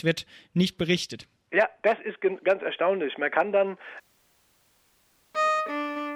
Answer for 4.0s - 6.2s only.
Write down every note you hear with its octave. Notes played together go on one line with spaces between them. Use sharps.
D#5
D4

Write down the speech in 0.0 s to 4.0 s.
wird nicht berichtet. Ja, das ist ganz erstaunlich. Man kann dann